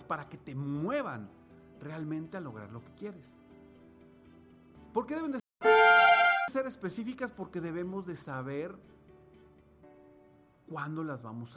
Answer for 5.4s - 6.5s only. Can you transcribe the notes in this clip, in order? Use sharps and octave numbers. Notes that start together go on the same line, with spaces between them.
A4 F5 G5